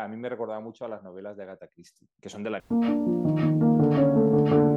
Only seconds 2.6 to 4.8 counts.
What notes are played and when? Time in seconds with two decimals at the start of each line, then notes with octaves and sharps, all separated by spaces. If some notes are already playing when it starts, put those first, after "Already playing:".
2.70 A#3
2.88 D4
3.06 F3
3.25 D#3
3.43 D#3
3.61 A#3
3.79 D3
3.97 C#4
4.15 A3
4.33 D3
4.51 D3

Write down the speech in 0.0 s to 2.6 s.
A mí me recordaba mucho a las novelas de Agatha Christie, que son de la